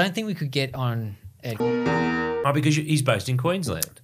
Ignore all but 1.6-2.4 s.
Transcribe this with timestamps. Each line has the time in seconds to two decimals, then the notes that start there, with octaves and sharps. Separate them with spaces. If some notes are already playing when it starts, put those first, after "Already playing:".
Already playing: B2 A#4
1.86 E2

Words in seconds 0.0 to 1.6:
don't think we could get on. At,